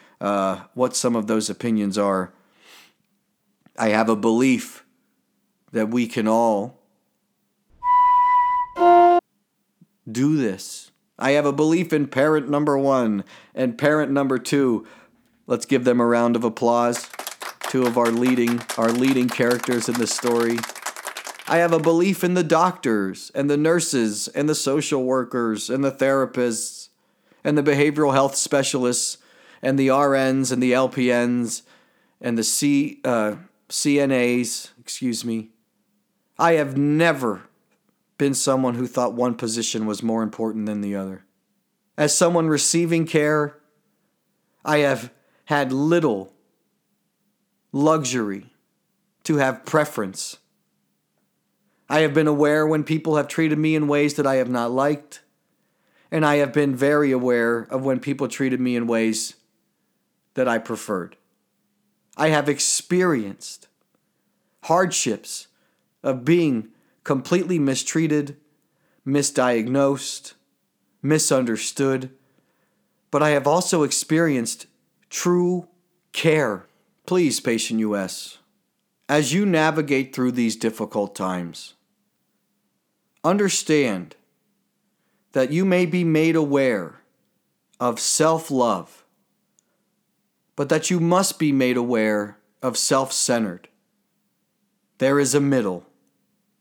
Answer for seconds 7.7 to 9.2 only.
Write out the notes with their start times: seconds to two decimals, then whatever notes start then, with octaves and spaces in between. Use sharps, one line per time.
7.82 B5
8.78 F4 A#5